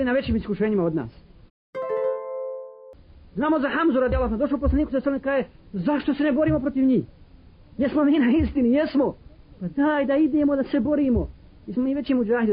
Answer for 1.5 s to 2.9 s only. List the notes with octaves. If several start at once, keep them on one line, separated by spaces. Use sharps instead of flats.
C5
E5
A4
B4
C5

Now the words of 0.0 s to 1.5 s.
na većim iskušenjima od nas?